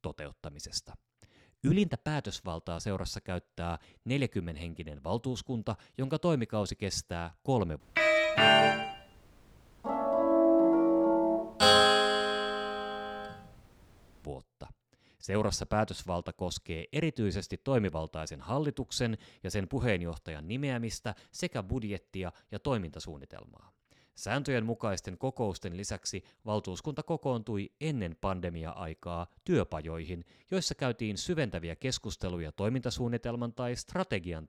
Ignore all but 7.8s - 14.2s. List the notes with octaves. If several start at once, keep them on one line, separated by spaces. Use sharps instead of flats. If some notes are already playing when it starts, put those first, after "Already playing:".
E4 D#5
A2 D3 G3 A3 G5 F7
A#3 C#4 D4 E5
E4
F#3
A#4
A3
G#3 C4 G#4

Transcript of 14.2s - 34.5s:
vuotta. Seurassa päätösvalta koskee erityisesti toimivaltaisen hallituksen ja sen puheenjohtajan nimeämistä sekä budjettia ja toimintasuunnitelmaa. Sääntöjen mukaisten kokousten lisäksi valtuuskunta kokoontui ennen pandemia-aikaa työpajoihin, joissa käytiin syventäviä keskusteluja toimintasuunnitelman tai strategian